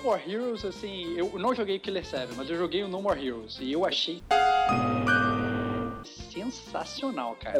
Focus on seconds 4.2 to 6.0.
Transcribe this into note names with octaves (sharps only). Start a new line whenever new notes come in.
G#4 F5 F#5
G#2 B2 D#6 D#7
D6 F#6 G6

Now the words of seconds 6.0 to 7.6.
sensacional, cara.